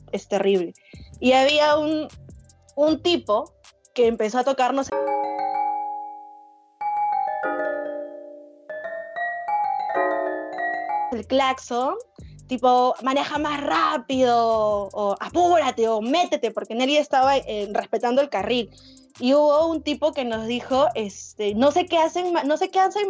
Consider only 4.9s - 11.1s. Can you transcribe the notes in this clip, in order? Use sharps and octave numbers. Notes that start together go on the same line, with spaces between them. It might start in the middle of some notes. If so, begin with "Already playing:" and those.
D#4 G#4 C#5 A#5
G#5
F#5
G5
G#5
G#5
G#5
G5
D#5
D4 F4 A4 C5 D#5
D#5
D5
D5
D#5
E5
F5
G#5
G5
F#5
E5
D#4 F#4 A4 C#5 F5
E5
D#5
F#5
F5
F#5
G#5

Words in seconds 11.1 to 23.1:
el claxon, tipo, maneja más rápido, o apúrate, o métete, porque Nélida estaba eh, respetando el carril y hubo un tipo que nos dijo, este, no sé qué hacen, no sé qué hacen